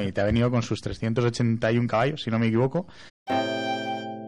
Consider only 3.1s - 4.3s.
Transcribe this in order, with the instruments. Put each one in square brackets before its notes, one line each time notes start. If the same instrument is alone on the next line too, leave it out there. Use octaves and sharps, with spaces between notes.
[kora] A2 C3 [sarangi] G5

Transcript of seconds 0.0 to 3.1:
Y te ha venido con sus 381 caballos, si no me equivoco,